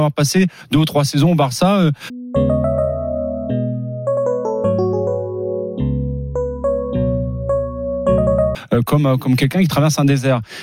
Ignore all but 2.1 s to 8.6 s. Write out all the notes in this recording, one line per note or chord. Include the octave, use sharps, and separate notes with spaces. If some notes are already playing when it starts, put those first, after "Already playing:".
Already playing: B3
D#2 C#3 G#3 B3 C#5
D#5
E5
D#5
B2 G#3 B3
C#5
C#5
B4
A4
G#2 F#3 A3 C#5
F#4
G#4
B4
C#2 C#3 G#3 B3
B4
C#5
C#2 B2 F#3 B3
C#5
C#2 B2 F#3 A3 C#5
D#5
C#5
D#5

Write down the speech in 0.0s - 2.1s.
avoir passé deux ou trois saisons au Barça euh,